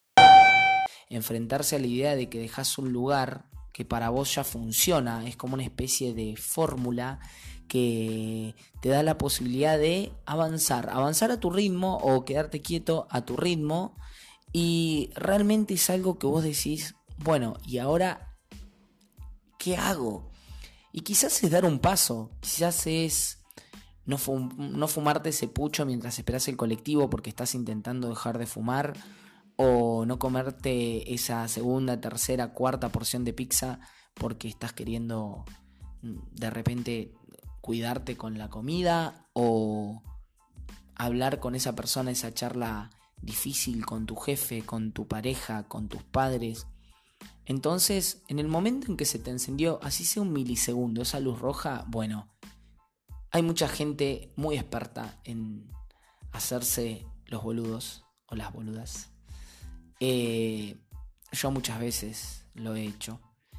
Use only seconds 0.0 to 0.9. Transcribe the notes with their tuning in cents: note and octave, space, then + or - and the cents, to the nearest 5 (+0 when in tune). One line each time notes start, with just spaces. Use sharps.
G5 -35